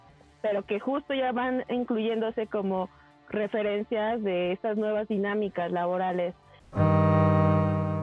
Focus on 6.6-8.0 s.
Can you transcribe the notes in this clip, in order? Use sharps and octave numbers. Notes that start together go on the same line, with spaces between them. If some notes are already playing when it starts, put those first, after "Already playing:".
G2 D#3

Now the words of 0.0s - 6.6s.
pero que justo ya van incluyéndose como referencias de estas nuevas dinámicas laborales.